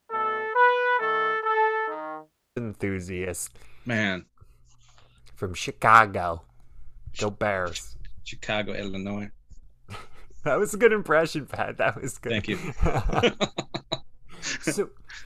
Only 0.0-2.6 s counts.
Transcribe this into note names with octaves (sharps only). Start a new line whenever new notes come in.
B2 A3 A4
B4
D#3 A3 A4
A4
D#3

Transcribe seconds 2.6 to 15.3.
enthusiast Man, from Chicago. Go Bears! Chicago, Illinois. That was a good impression, Pat. That was good. Thank you. so